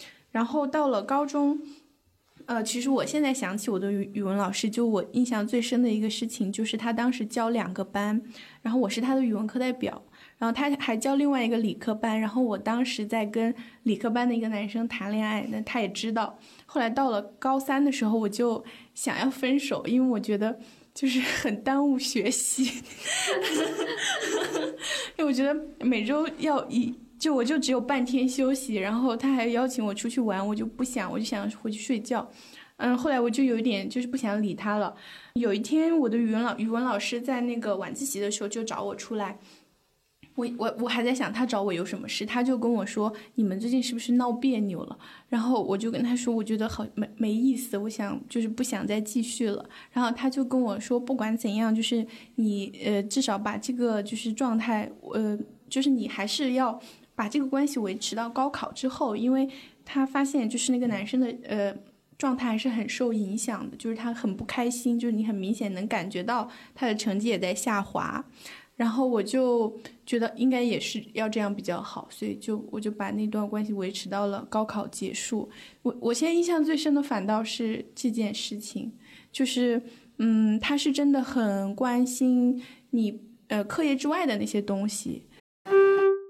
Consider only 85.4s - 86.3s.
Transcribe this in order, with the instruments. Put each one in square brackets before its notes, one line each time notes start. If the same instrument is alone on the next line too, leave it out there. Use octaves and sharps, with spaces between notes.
[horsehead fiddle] G4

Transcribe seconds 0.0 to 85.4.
然后到了高中，呃，其实我现在想起我的语语文老师，就我印象最深的一个事情，就是他当时教两个班，然后我是他的语文课代表。然后他还教另外一个理科班，然后我当时在跟理科班的一个男生谈恋爱，那他也知道。后来到了高三的时候，我就想要分手，因为我觉得就是很耽误学习，因为我觉得每周要一就我就只有半天休息，然后他还邀请我出去玩，我就不想，我就想回去睡觉。嗯，后来我就有一点就是不想理他了。有一天，我的语文老语文老师在那个晚自习的时候就找我出来。我我我还在想他找我有什么事，他就跟我说你们最近是不是闹别扭了？然后我就跟他说，我觉得好没没意思，我想就是不想再继续了。然后他就跟我说，不管怎样，就是你呃至少把这个就是状态，呃就是你还是要把这个关系维持到高考之后，因为他发现就是那个男生的呃状态还是很受影响的，就是他很不开心，就是你很明显能感觉到他的成绩也在下滑。然后我就觉得应该也是要这样比较好，所以就我就把那段关系维持到了高考结束。我我现在印象最深的反倒是这件事情，就是嗯，他是真的很关心你呃课业之外的那些东西，